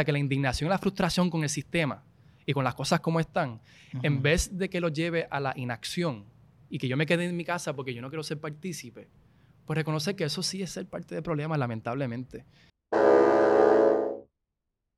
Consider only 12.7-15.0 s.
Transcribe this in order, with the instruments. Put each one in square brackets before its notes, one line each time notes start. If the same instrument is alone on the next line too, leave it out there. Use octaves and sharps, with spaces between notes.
[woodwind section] C#2 A2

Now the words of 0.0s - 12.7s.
que la indignación y la frustración con el sistema y con las cosas como están, en vez de que lo lleve a la inacción y que yo me quede en mi casa porque yo no quiero ser partícipe, pues reconocer que eso sí es ser parte del problema, lamentablemente.